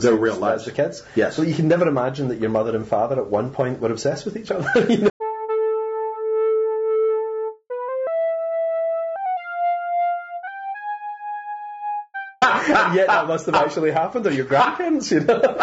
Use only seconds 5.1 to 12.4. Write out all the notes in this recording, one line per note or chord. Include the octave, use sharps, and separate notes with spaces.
A4
A4
B4
C5
E5
G5
F#5
F5
F#5
G5
G#5
G5